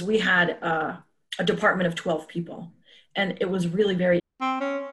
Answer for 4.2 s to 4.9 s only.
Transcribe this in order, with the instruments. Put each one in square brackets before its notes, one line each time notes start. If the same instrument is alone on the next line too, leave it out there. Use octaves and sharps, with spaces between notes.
[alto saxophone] C4
C#4